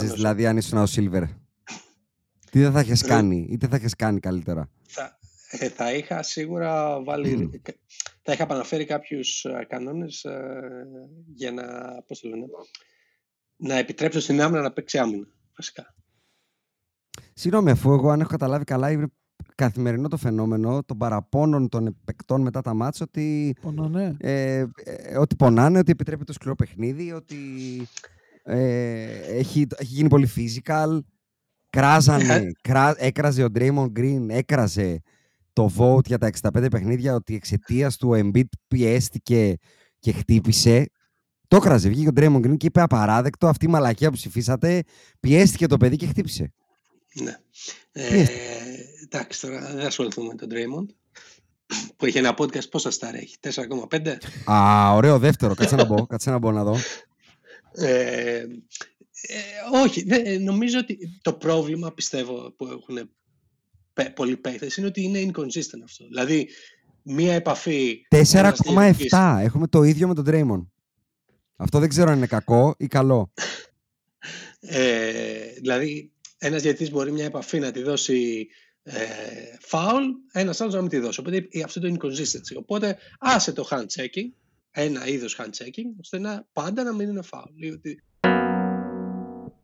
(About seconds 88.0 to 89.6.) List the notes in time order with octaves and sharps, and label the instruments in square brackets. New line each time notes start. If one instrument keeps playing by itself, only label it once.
[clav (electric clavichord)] F#2 A#3 B3 [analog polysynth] F#3